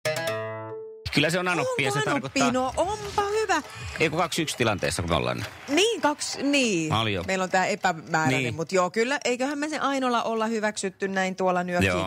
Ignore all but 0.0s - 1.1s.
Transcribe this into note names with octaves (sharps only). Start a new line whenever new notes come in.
D#3
E3
A2